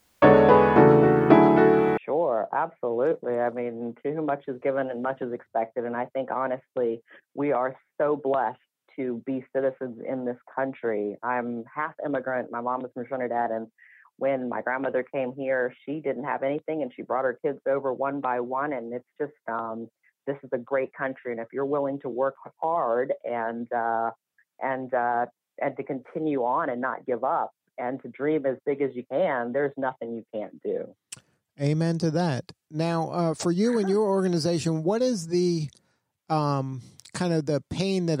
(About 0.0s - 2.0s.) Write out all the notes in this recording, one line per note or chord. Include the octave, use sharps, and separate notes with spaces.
E2 D3 G#3 B3 D4 A4 C#5
G#4 B4
C#3 E3 A3 D4 F#4 A4
F#4
D3 F#3 A3 E4 G#4
F#4 A4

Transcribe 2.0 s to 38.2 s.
sure, absolutely. I mean, to whom much is given and much is expected. And I think honestly, we are so blessed to be citizens in this country. I'm half immigrant. My mom is from Trinidad, and when my grandmother came here, she didn't have anything, and she brought her kids over one by one. And it's just, um, this is a great country, and if you're willing to work hard and uh, and uh, and to continue on and not give up and to dream as big as you can, there's nothing you can't do. Amen to that. Now, uh, for you and your organization, what is the um, kind of the pain that